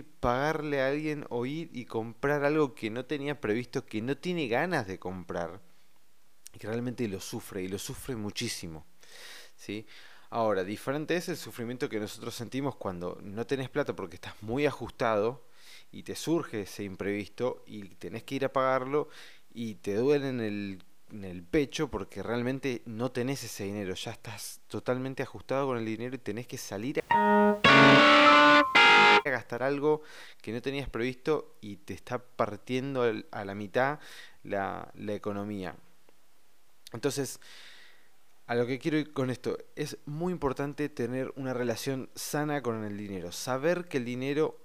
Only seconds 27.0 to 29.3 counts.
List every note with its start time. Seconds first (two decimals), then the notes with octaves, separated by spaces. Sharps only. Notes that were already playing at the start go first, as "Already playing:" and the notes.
27.11 G#3 A#5
27.65 C#3 A3 A#3 D4 C#5
27.99 E6
28.26 C6 E6
28.76 G#4 A#4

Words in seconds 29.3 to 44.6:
a gastar algo que no tenías previsto y te está partiendo a la mitad la, la economía. Entonces, a lo que quiero ir con esto, es muy importante tener una relación sana con el dinero, saber que el dinero